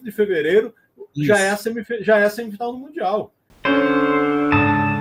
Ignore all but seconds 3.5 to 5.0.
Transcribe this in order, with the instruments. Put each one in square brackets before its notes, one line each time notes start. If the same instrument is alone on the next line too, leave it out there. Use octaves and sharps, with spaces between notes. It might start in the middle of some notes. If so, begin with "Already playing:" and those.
[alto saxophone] D3 [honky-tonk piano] C#4 [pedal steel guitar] C5
[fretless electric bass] G#2 C#3 [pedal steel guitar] A5 D#6